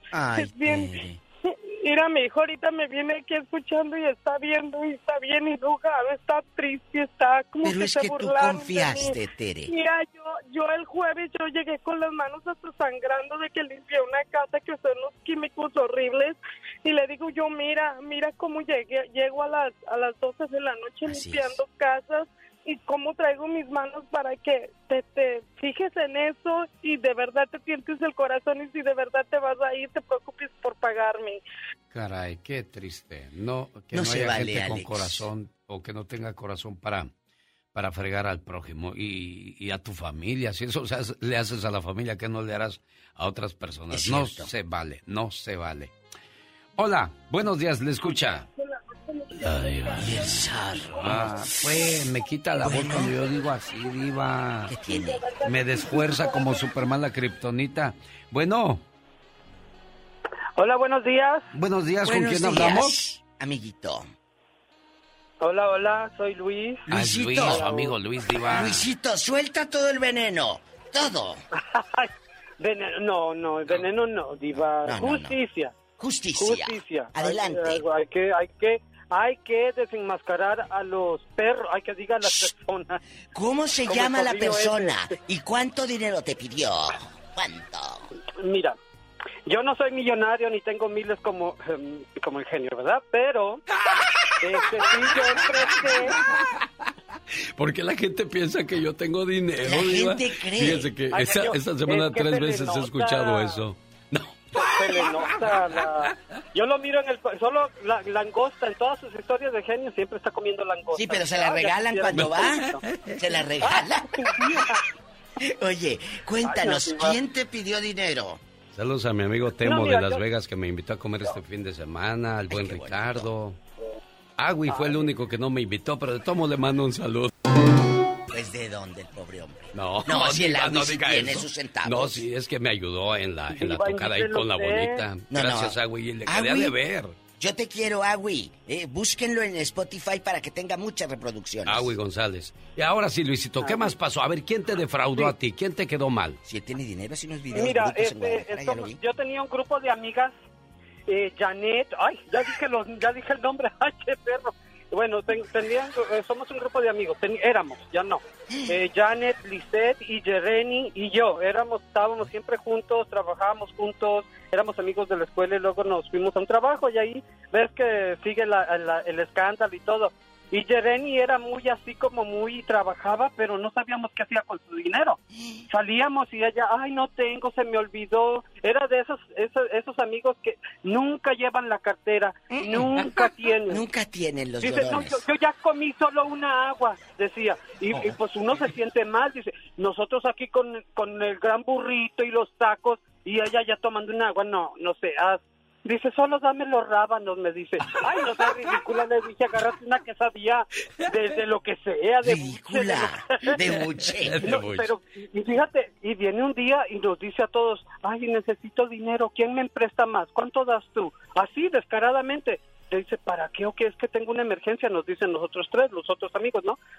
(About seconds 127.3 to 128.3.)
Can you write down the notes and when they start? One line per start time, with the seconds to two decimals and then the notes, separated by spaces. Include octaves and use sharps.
127.45 C3
127.56 D3
127.66 C3
127.77 F#4